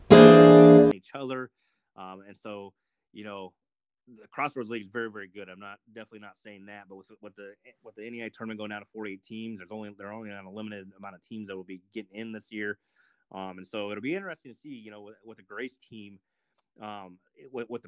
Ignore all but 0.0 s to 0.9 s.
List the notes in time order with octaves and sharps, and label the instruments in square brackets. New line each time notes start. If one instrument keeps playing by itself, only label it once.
[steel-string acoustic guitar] E3 A#3 D4 G#4 C5 D5